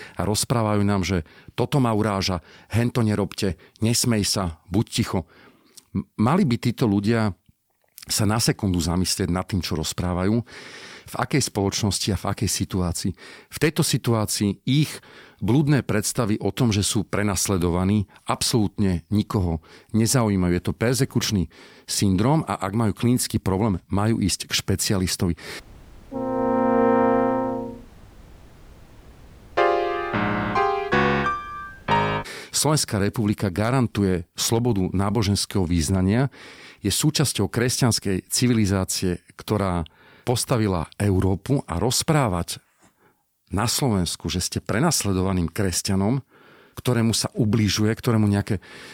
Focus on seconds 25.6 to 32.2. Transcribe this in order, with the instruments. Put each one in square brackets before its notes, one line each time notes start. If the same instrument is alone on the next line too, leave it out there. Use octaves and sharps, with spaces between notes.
[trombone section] A#2 A#3 C4 A#4
[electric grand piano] F4 G4 G#4 C5 D5 F5
A#1 G#2
G4 G#4 F5 G5 C6
C#2 F#4 B4 C#6 G#6
D6 G6
G#1 G#3 A#5